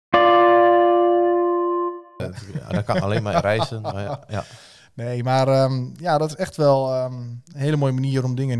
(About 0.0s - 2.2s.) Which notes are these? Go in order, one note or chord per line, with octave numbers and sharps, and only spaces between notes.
F4 D5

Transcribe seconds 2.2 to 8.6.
dat, ja, dat kan alleen maar reizen. Maar ja, ja. Nee, maar ehm, ja, dat is echt wel ehm, een hele mooie manier om dingen